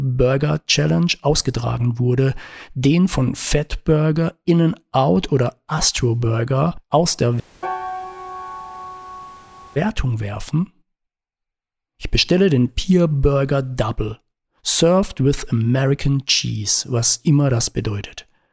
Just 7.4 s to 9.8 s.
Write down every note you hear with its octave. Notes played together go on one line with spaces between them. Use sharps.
F#4 C#5 G5 A5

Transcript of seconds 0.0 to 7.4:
Burger Challenge ausgetragen wurde, den von Fatburger, In-N-Out oder Astro Burger aus der